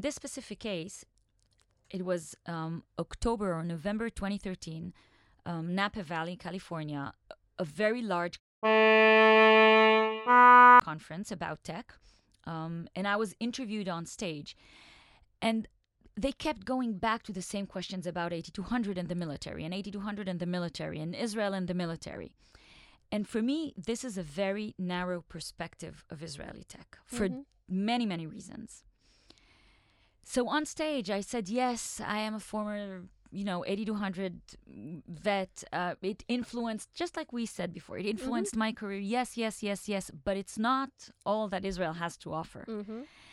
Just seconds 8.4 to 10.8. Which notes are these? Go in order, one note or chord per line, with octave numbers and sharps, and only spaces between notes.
A3
B3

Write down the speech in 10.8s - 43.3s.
conference about tech. Um, and I was interviewed on stage. And they kept going back to the same questions about 8200 and the military, and 8200 and the military, and Israel and the military. And for me, this is a very narrow perspective of Israeli tech for many, many reasons. So on stage, I said, yes, I am a former, you know, 8200 vet. Uh, it influenced, just like we said before, it influenced my career. Yes, yes, yes, yes. But it's not all that Israel has to offer. Mm-hmm.